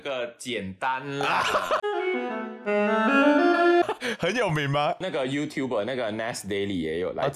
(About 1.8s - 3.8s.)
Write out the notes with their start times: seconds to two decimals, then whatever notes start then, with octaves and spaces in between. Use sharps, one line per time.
1.83 G#4
1.93 F4
1.99 F#4
2.14 B3
2.30 A3
2.66 G#3
2.87 A3
3.07 C#4
3.23 D4
3.38 F4
3.54 F4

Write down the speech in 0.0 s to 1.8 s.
这个简单啦，